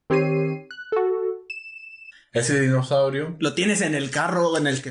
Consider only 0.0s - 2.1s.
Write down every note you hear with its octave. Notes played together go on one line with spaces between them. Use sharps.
D#3 C4 G4 C#5 C7 D#7
F#6
F#4 A4
E7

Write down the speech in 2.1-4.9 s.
Ese dinosaurio. Lo tienes en el carro en el que...